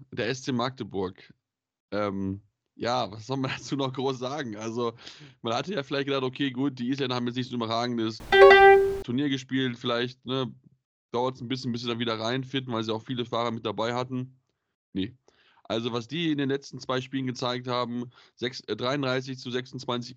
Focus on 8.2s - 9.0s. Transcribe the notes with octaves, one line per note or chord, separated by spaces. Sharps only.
G4
C#5
G4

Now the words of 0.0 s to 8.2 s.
Der SC Magdeburg. Ähm, ja, was soll man dazu noch groß sagen? Also, man hatte ja vielleicht gedacht, okay, gut, die Isländer haben jetzt nicht so ein überragendes